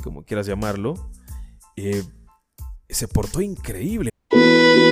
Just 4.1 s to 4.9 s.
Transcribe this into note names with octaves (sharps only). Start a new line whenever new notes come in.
E3 B3 F#4 A4 B4
E3 B3 F#4